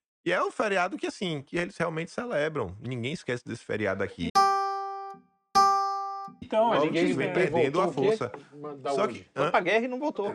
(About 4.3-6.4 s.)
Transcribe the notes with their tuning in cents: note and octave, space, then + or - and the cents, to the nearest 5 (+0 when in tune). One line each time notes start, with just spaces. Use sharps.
G4 +0
G4 +5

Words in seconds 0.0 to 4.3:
E é um feriado que, assim, que eles realmente celebram. Ninguém esquece desse feriado aqui.